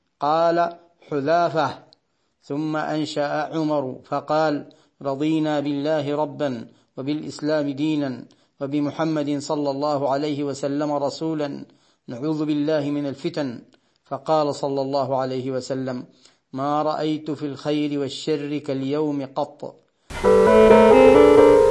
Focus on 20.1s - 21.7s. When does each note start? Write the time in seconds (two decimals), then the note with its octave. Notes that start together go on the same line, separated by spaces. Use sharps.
20.24 G3 A4 B4
20.46 A3 B4 C#5
20.70 A3 A#4 C5
20.90 C4 G#4
20.98 A4
21.06 A#4
21.14 D4 A4 B4
21.37 D4 A#4 C5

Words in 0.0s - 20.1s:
قال حذافة. ثم أنشأ عمر فقال رضينا بالله ربا وبالإسلام دينا وبمحمد صلى الله عليه وسلم رسولا نعوذ بالله من الفتن. فقال صلى الله عليه وسلم ما رأيت في الخير والشر كاليوم قط.